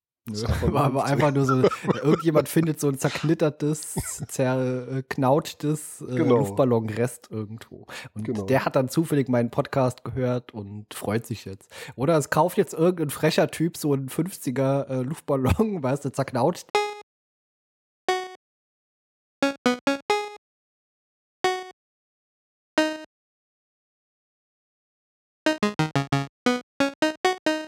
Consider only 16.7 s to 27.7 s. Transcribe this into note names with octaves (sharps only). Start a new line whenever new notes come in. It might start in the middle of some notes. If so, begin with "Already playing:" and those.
G#4
F#4
C#4
B3
C#4
G#4
F#4
D#4
D#4
G#3
D#3
C#3
C#3
B3
C#4
D#4
F#4
D#4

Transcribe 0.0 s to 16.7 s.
Nö, war aber einfach nur so, irgendjemand findet so ein zerknittertes, zerknautschtes äh, genau. Luftballonrest irgendwo. Und genau. der hat dann zufällig meinen Podcast gehört und freut sich jetzt. Oder es kauft jetzt irgendein frecher Typ so einen 50er äh, Luftballon, weißt du, zerknautscht